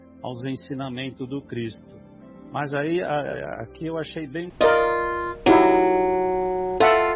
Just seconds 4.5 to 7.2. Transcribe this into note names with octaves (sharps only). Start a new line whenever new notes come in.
F4 A#4 D5 D#5
F#3 D#4 E4 G4
F4 A4 E5 F#5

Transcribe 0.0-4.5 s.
aos ensinamentos do Cristo. Mas aí, aqui eu achei bem